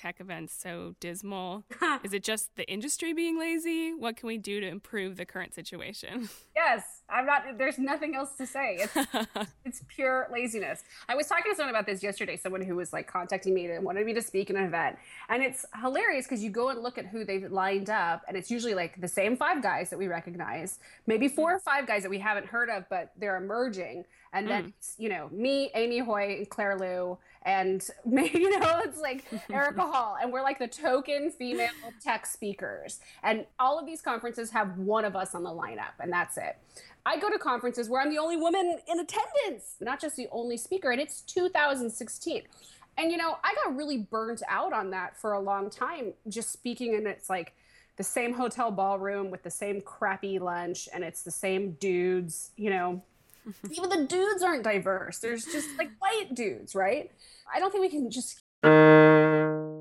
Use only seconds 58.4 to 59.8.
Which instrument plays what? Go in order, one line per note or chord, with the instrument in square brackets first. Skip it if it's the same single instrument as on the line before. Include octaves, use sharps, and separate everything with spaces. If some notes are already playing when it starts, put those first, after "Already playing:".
[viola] D#3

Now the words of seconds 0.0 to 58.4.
tech events so dismal? is it just the industry being lazy? What can we do to improve the current situation? Yes, I'm not. There's nothing else to say. It's it's pure laziness. I was talking to someone about this yesterday. Someone who was like contacting me and wanted me to speak in an event, and it's hilarious because you go and look at who they've lined up, and it's usually like the same five guys guys that we recognize, maybe four or five guys that we haven't heard of, but they're emerging. And then, mm. you know, me, Amy Hoy, and Claire Lew, and maybe, you know, it's like Erika Hall. And we're like the token female tech speakers. And all of these conferences have one of us on the lineup, and that's it. I go to conferences where I'm the only woman in attendance, not just the only speaker, and it's 2016. And you know, I got really burnt out on that for a long time, just speaking, and it's like, the same hotel ballroom with the same crappy lunch and it's the same dudes, you know. Even the dudes aren't diverse. There's just like white dudes, right? I don't think we can just